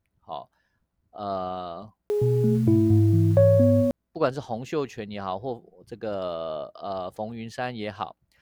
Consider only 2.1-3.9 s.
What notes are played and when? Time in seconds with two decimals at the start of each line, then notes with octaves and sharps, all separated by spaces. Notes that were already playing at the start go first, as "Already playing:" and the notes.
Already playing: G#4
2.22 B2
2.44 A3
2.67 G#2 E4
2.90 G#2
3.13 E3
3.36 G#2 C#5
3.60 B3